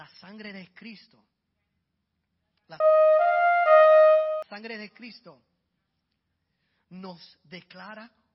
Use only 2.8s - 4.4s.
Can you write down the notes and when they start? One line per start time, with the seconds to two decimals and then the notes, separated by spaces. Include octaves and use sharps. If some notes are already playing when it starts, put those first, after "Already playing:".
Already playing: D#5
3.19 F5
3.66 D#5